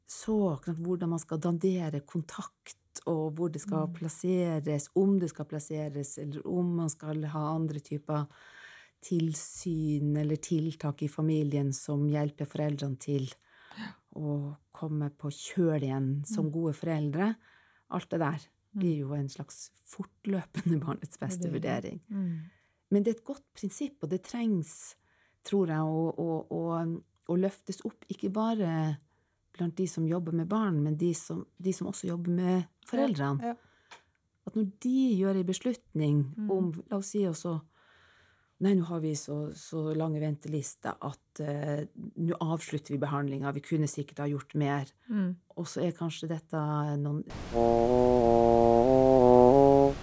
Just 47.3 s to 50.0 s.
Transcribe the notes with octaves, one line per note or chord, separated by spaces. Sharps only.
A#2
B2
A#2
C3
B2
C#3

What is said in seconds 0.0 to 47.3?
så hvordan man skal dandere kontakt, og hvor det skal Mm. plasseres, om det skal plasseres, eller om man skal ha andre typer tilsyn eller tiltak i familien som hjelper foreldrene til å komme på kjøl igjen som gode foreldre. Alt det der blir jo en slags fortløpende barnets beste vurdering. Mm. Men det er et godt prinsipp, og det trengs, tror jeg, å, å, å, å løftes opp, ikke bare blant de som jobber med barn, men de som, de som også jobber med foreldrene. Ja. At når de gjør en beslutning om La oss si også Nei, nå har vi så, så lange ventelister at uh, nå avslutter vi behandlinga, vi kunne sikkert ha gjort mer. Mm. Og så er kanskje dette noen,